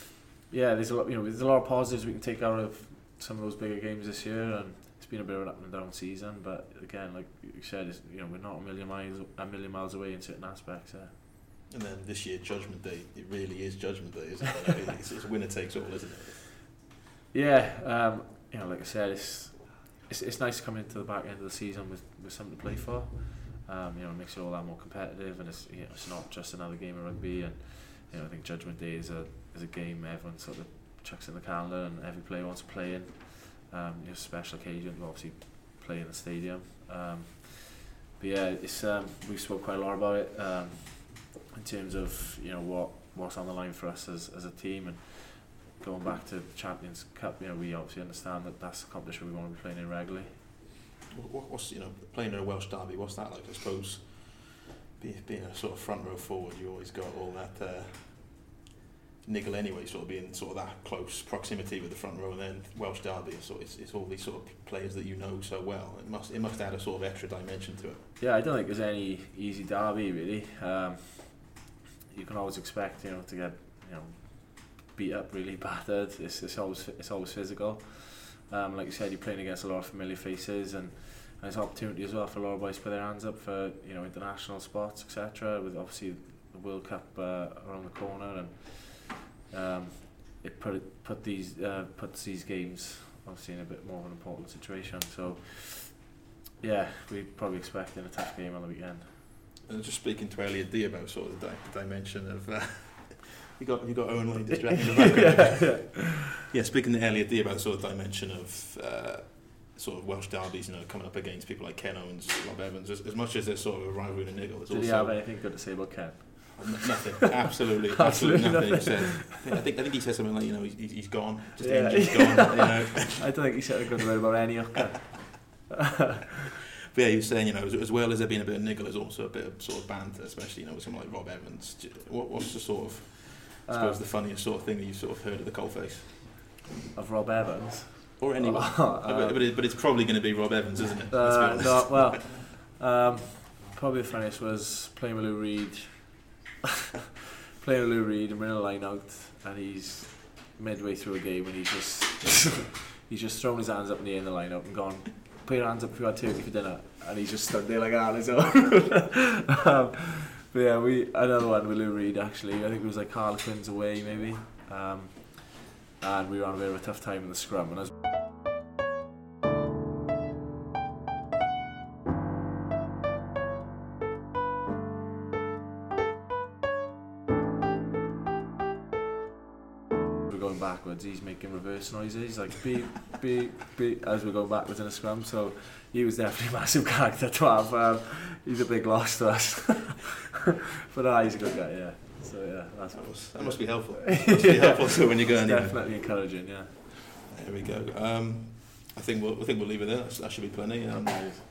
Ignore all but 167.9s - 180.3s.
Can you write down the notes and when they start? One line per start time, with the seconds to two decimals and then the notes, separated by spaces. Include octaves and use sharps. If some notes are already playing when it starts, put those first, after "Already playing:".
Already playing: E2 A3
168.04 F#5
168.13 E5
168.46 D5
168.79 C#5
169.43 E1 D2 D3 A3 E4 D5
170.09 E5
170.75 G5
171.08 G5
171.32 E5
171.41 F#5
172.06 G1 G2 E3
172.71 E5
173.04 D5
173.36 C#5
174.01 A4
174.35 B4
174.67 G2 D3 A3 D4
175.33 A4
175.91 G4
175.98 A4
176.30 B4
176.63 C#5
177.28 A1 A2 E3 A3 D4 A4
177.62 G4
177.94 A4
178.26 G4
178.60 G4
178.93 A4
179.91 E2 D3 A3 E4 A4